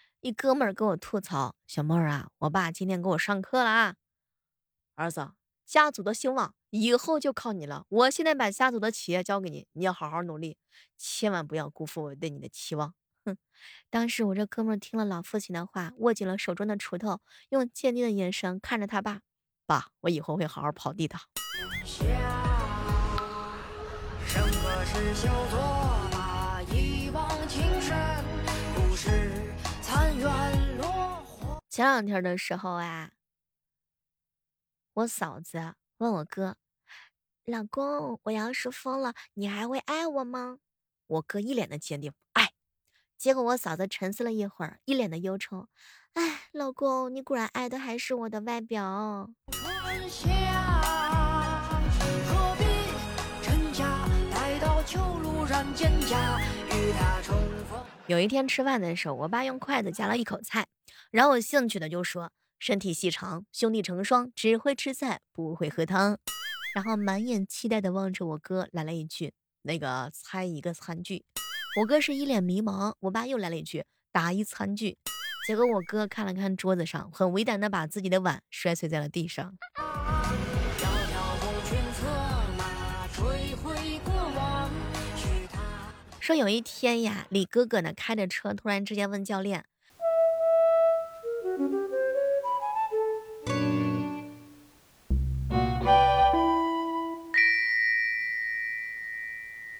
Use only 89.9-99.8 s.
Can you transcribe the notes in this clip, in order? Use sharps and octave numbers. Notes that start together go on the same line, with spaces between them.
E5
E5
A#4
F#4
C#4
G4
C5
C#5
B5
G#5
A5
A4
F#2 A#2 D4 B4 C#5
C2
A#2 F#4
B4 D5 G5
E4 B5
A#6 B6 D7